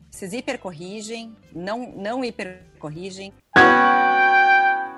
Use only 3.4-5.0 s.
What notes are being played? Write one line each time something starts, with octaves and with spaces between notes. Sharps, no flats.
B3 C#4 E4 F#4 G5 G#6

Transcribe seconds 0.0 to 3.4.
Vocês hipercorrigem, não, não hipercorrigem?